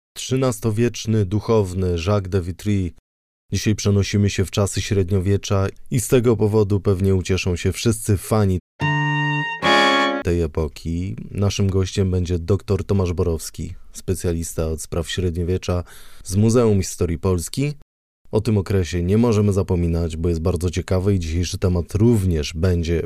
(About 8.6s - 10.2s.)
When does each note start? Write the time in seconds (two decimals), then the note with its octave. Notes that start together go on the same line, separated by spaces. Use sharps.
8.81 D3 A#5
9.62 G#3 C4 C#4 F4 D5 C#6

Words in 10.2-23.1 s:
tej epoki. Naszym gościem będzie dr Tomasz Borowski, specjalista od spraw średniowiecza z Muzeum Historii Polski. O tym okresie nie możemy zapominać, bo jest bardzo ciekawy i dzisiejszy temat również będzie